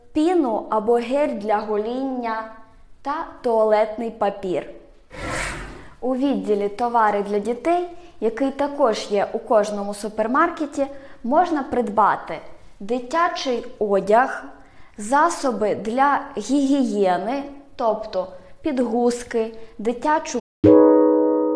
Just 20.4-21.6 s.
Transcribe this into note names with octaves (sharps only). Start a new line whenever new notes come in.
D#4 G#4 B4 C#5